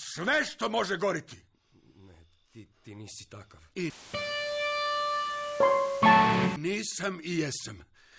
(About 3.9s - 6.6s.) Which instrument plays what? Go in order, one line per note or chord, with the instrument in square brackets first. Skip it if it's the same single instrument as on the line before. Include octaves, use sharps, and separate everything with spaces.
[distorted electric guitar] D5
[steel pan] C#5 C6
[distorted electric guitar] F#3 A3 [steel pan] A5 C#6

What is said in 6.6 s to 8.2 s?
nisam i jesam.